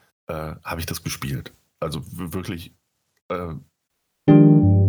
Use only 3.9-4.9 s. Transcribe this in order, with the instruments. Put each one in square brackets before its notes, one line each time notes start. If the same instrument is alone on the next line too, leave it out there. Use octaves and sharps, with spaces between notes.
[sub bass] D#3 [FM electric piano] F3 G#3 D4 G4
[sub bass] G2